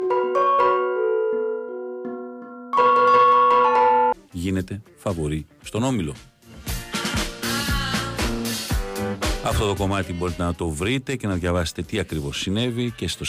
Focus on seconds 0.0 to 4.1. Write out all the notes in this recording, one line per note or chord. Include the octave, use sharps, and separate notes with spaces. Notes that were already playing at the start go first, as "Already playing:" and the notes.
Already playing: F#4
B4 B5
B3
C#5 C#6
F#4 B4 B5
A4
B3
F#4
B3
B3
C#6
B3 B4 B5
B4 B5
C#6
B3 B4 B5
C#6
B4 B5
B3 B4 B5
A5
B4 B5
B3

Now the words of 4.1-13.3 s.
γίνεται φαβορή στον Όμιλο. Αυτό το κομμάτι μπορείτε να το βρείτε και να διαβάσετε τι ακριβώς συνέβη και στο